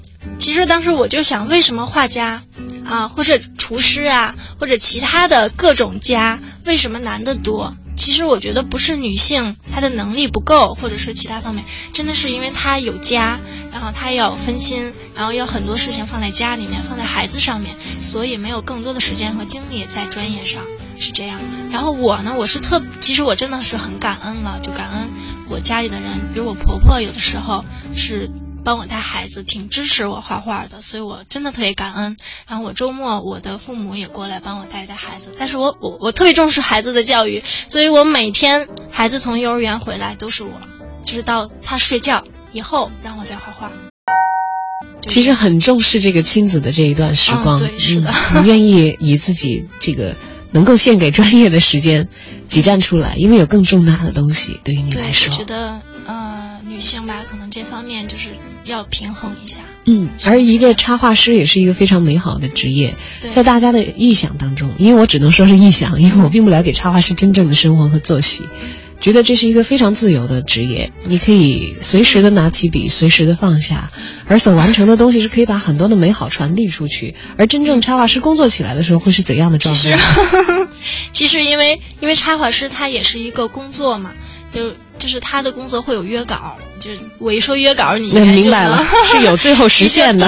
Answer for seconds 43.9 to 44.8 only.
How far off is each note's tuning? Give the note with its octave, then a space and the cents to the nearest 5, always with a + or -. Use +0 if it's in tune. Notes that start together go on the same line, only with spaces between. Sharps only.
F#5 +40 A#5 +0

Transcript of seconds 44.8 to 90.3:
就是其实很重视这个亲子的这一段时光，嗯对是的嗯你愿意以自己这个能够献给专业的时间挤占出来，因为有更重大的东西对于你来说我觉。得呃女性吧，可能这方面就是要平衡一下。嗯，而一个插画师也是一个非常美好的职业，在大家的臆想当中，因为我只能说是臆想，因为我并不了解插画师真正的生活和作息，觉得这是一个非常自由的职业，你可以随时的拿起笔，随时的放下，而所完成的东西是可以把很多的美好传递出去。而真正插画师工作起来的时候，会是怎样的状态？其实因为因为插画师他也是一个工作嘛，就就是他的工作会有约稿，就我一说约稿，你应该就明白了， 是有最后实现的。